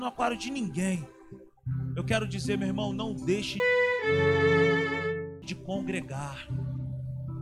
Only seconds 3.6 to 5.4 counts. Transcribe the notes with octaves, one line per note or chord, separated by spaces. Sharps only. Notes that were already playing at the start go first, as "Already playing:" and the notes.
Already playing: B4
F#2 C#3 E3 A4